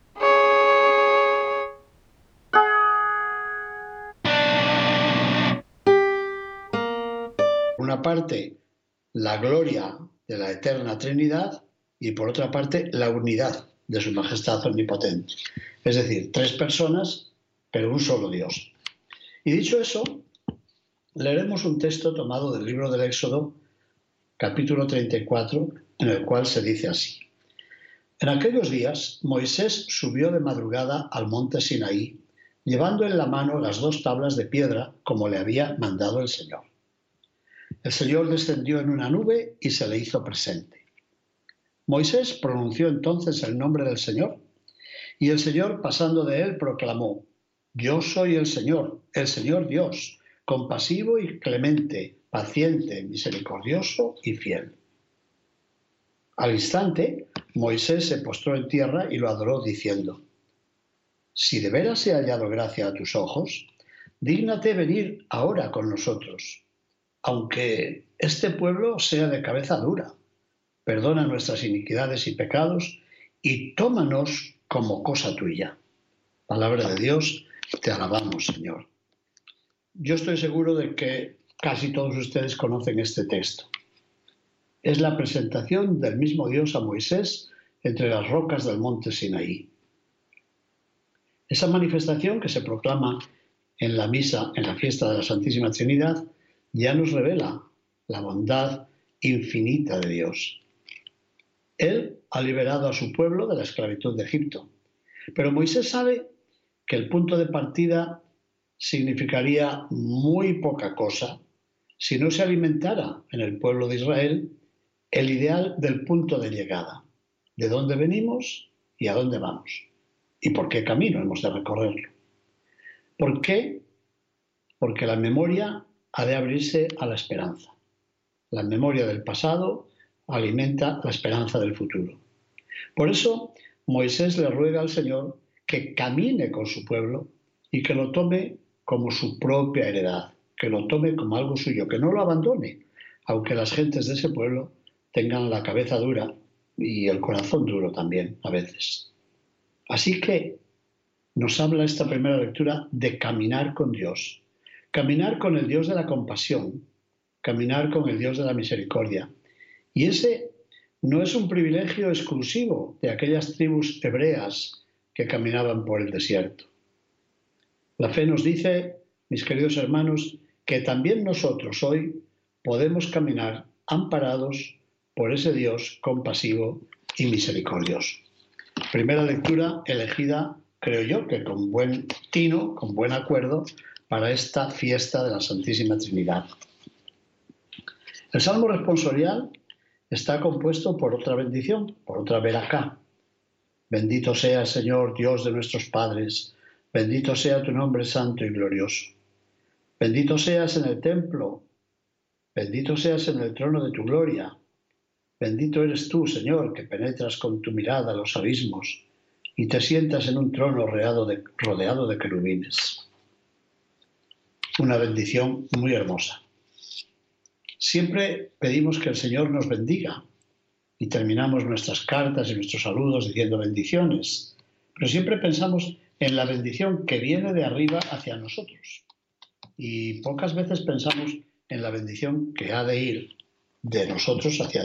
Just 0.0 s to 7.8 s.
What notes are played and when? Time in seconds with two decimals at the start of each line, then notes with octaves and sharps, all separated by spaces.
0.19 G#4 C#5
2.53 G#4 F#5
4.25 B1 D4
5.87 G4
6.73 A#3
7.39 D5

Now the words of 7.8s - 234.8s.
una parte, la gloria de la eterna Trinidad y por otra parte, la unidad de su majestad omnipotente. Es decir, tres personas, pero un solo Dios. Y dicho eso, leeremos un texto tomado del libro del Éxodo, capítulo 34, en el cual se dice así. En aquellos días Moisés subió de madrugada al monte Sinaí, llevando en la mano las dos tablas de piedra como le había mandado el Señor. El Señor descendió en una nube y se le hizo presente. Moisés pronunció entonces el nombre del Señor, y el Señor pasando de él proclamó, Yo soy el Señor, el Señor Dios, compasivo y clemente, paciente, misericordioso y fiel. Al instante, Moisés se postró en tierra y lo adoró diciendo, Si de veras he hallado gracia a tus ojos, dígnate venir ahora con nosotros, aunque este pueblo sea de cabeza dura. Perdona nuestras iniquidades y pecados y tómanos como cosa tuya. Palabra de Dios, te alabamos, Señor. Yo estoy seguro de que casi todos ustedes conocen este texto es la presentación del mismo Dios a Moisés entre las rocas del monte Sinaí. Esa manifestación que se proclama en la misa, en la fiesta de la Santísima Trinidad, ya nos revela la bondad infinita de Dios. Él ha liberado a su pueblo de la esclavitud de Egipto, pero Moisés sabe que el punto de partida significaría muy poca cosa si no se alimentara en el pueblo de Israel el ideal del punto de llegada, de dónde venimos y a dónde vamos, y por qué camino hemos de recorrerlo. ¿Por qué? Porque la memoria ha de abrirse a la esperanza. La memoria del pasado alimenta la esperanza del futuro. Por eso Moisés le ruega al Señor que camine con su pueblo y que lo tome como su propia heredad, que lo tome como algo suyo, que no lo abandone, aunque las gentes de ese pueblo tengan la cabeza dura y el corazón duro también a veces. Así que nos habla esta primera lectura de caminar con Dios, caminar con el Dios de la compasión, caminar con el Dios de la misericordia. Y ese no es un privilegio exclusivo de aquellas tribus hebreas que caminaban por el desierto. La fe nos dice, mis queridos hermanos, que también nosotros hoy podemos caminar amparados por ese Dios compasivo y misericordioso. Primera lectura elegida, creo yo, que con buen tino, con buen acuerdo, para esta fiesta de la Santísima Trinidad. El Salmo responsorial está compuesto por otra bendición, por otra veracá. Bendito sea el Señor, Dios de nuestros padres, bendito sea tu nombre santo y glorioso. Bendito seas en el templo, bendito seas en el trono de tu gloria. Bendito eres tú, Señor, que penetras con tu mirada los abismos y te sientas en un trono rodeado de, querubines. Una bendición muy hermosa. Siempre pedimos que el Señor nos bendiga y terminamos nuestras cartas y nuestros saludos diciendo bendiciones, pero siempre pensamos en la bendición que viene de arriba hacia nosotros y pocas veces pensamos en la bendición que ha de ir de nosotros hacia